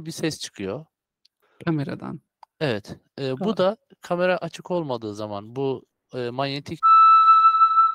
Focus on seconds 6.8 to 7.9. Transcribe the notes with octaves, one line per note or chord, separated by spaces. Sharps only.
E6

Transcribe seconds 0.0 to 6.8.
bir ses çıkıyor. Kameradan. Evet. e, bu da kamera açık olmadığı zaman bu e, manyetik